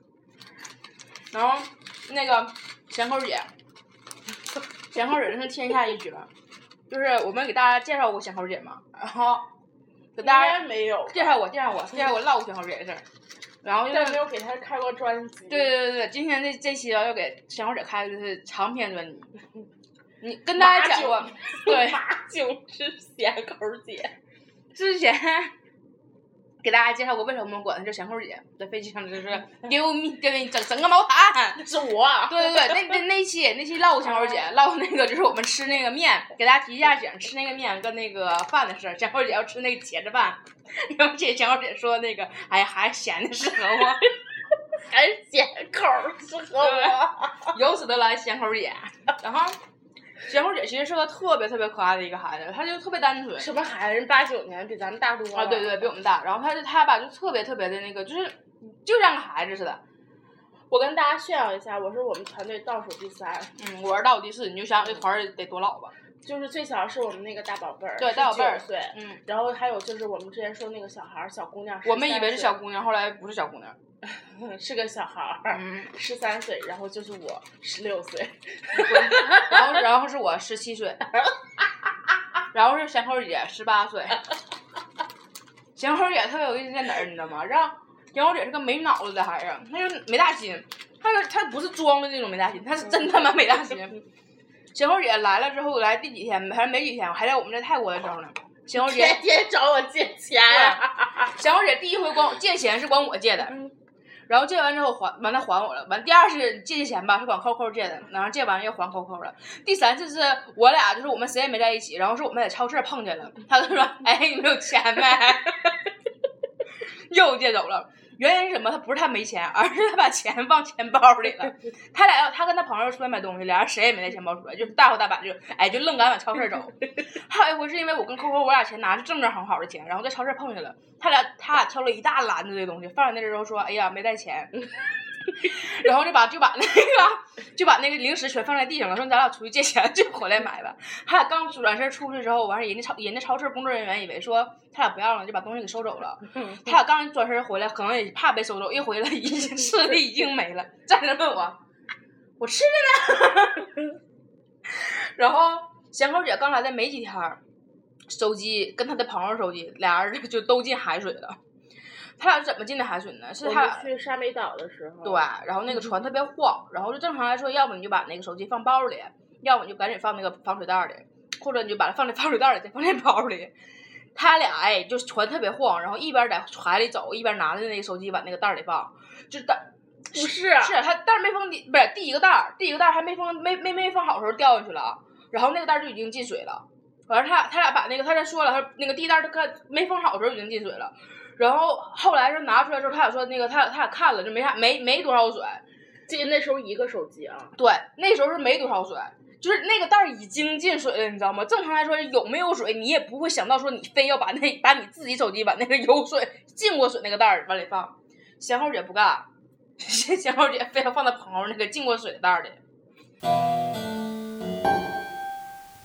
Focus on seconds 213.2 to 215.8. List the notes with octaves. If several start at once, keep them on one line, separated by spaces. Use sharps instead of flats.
B2 E3 A#3
A3 D4
F#2
G5 C#6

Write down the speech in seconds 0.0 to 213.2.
然后那个咸口姐，咸口姐真是天下一绝，就是我们给大家介绍过咸口姐嘛，然后给应大家没有，介绍我，介绍我，介绍我唠过咸口姐的事儿，然后就是但没有给他开过专辑。对对对对，今天这这期啊要给咸口姐开的是长篇专辑。你跟大家讲过，对，马九是咸口姐。之前给大家介绍过为什么我们管她叫咸口姐，在飞机上就是 丢米给你整整个毛毯。那是我。对对对，那那那期那期唠过咸口姐，唠过那个就是我们吃那个面，给大家提一下醒，吃那个面跟那个饭的事儿。咸口姐要吃那个茄子饭，然后这咸口姐说那个，哎呀，还是咸的适合我。还是咸口适合我。由此得来咸口姐，然后咸口姐其实是个特别特别可爱的一个孩子，她就特别单纯。什么孩子？人八九年比咱们大多了。啊，对对，比我们大。然后她就她吧，就特别特别的那个，就是就像个孩子似的。我跟大家炫耀一下，我是我们团队倒数第三，嗯，我是倒数第四，你就想想这团儿得多老吧？就是最小是我们那个大宝贝儿，对，大宝贝儿9岁。嗯，然后还有就是我们之前说那个小孩儿，小姑娘，我们以为是小姑姑娘，后来不是小姑娘。娘， 是个小孩儿，嗯， 十三岁，然后就是我十六岁，然后然后是我十七岁，然后是咸口姐十八岁。咸口姐特别有意思在哪儿，你知道吗？让咸口姐是个没脑子的孩子，她就没大心，她是她不是装的那种没大心，她是真他妈没大心。咸口姐来了之后，来第几天？还是没几天，还在我们在泰国的时候呢。咸口姐天天找我借钱啊！咸口姐第一回管我借钱是管我借的，嗯然后借完之后还完他还我了，完第二次借借钱吧是管扣扣借的，然后借完又还扣扣了。第三次是我俩就是我们谁也没在一起，然后是我们在超市碰见了，他就说：“哎，你们有钱没？”又借走了。原因是什么？他不是他没钱，而是他把钱放钱包里了。他俩要他跟他朋友出来买东西，俩人谁也没带钱包出来，就是大摇大摆就哎就愣敢往超市走。还有一回是因为我跟扣扣我俩钱拿着正正好好的钱，然后在超市碰见了，他俩他俩挑了一大篮子的东西放在那之后说，哎呀没带钱，然后就把就把那个就把那个零食全放在地上了，说咱俩出去借钱就回来买吧。他俩刚转身出去之后，完事人家超人家超市工作人员以为说他俩不要了，就把东西给收走了。他俩刚转身回来，可能也怕被收走，一回来已经 吃的已经没了，站着问我，我吃着呢。然后咸口姐刚来的没几天，手机跟她的朋友手机俩人就都进海水了。他俩是怎么进的海水呢？是他俩去沙美岛的时候，对，然后那个船特别晃，然后就正常来说，要么你就把那个手机放包里，要么你就赶紧放那个防水袋里，或者你就把它放在 防水袋里，再放在包里。他俩哎，就是船特别晃，然后一边在海里走，一边拿着那个手机往那个袋里放，就是袋不是啊是他袋儿没封底不是第一个袋儿，第一个袋儿还没封没没没封好的时候掉下去了，然后那个袋儿就已经进水了。完了他他俩把那个他再说了，他那个第一袋儿他看没封好的时候已经进水了。然后后来是拿出来之后，他俩说那个他俩他俩看了就没啥没没多少水，记得那时候一个手机啊，对，那时候是没多少水，就是那个袋儿已经进水了，你知道吗？正常来说有没有水，你也不会想到说你非要把那把你自己手机把那个有水进过水那个袋儿往里放。咸口姐不干，咸口姐非要放在朋友那个进过水的袋儿里。